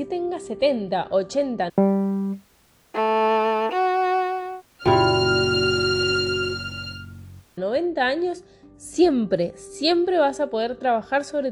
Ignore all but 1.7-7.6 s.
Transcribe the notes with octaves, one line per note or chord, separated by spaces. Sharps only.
G3
A3
F#4
F#1 A#2 G3 E4 F#4 F6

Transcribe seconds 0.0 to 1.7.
tengas 70, 80,